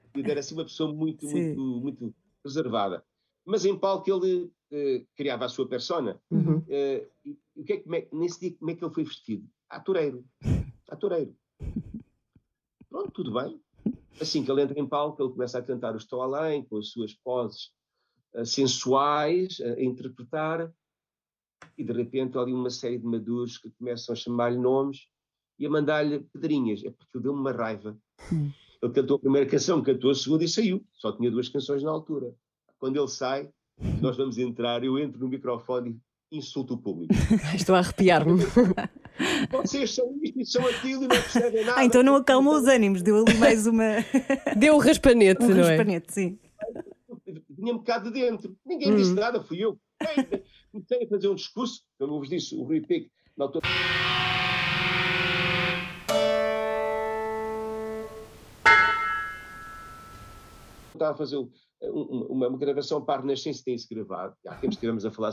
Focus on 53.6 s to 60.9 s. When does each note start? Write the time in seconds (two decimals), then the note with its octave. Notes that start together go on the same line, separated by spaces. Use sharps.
53.65 F3 F#4
56.09 A3 D5
58.66 E6 F#6 G#6 A#6 C7